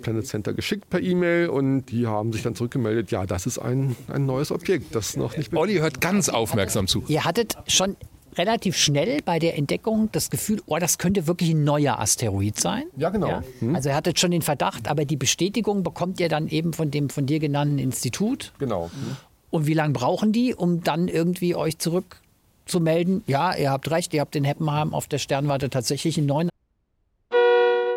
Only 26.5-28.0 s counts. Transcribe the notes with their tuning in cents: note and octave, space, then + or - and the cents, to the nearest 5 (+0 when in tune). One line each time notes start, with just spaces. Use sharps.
F#4 -5 B4 -45